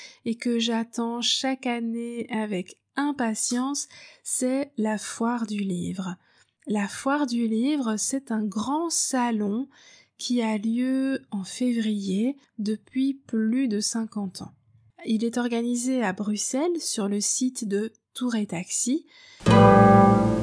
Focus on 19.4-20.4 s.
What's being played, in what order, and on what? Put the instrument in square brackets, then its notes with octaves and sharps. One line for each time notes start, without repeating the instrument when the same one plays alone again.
[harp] A#1 [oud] A2 B4 [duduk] G3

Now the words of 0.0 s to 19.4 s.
et que j'attends chaque année avec impatience, c'est la foire du livre. La foire du livre, c'est un grand salon qui a lieu en février depuis plus de 50 ans. Il est organisé à Bruxelles sur le site de Tour et Taxi